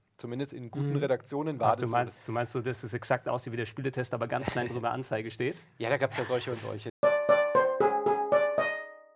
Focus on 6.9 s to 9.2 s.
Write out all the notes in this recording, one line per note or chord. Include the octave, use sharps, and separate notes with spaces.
D5
D5
C5
G#4
G#4
D5
D#5